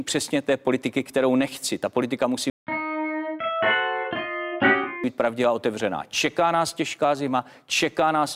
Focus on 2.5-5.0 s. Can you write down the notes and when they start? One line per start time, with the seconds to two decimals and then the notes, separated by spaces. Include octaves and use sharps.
2.68 D#4
3.40 E5
3.62 F#4 A4 C5 F#5
4.13 F4 D#5
4.62 C#4 F#4 G4 F#5 D#6
4.83 F4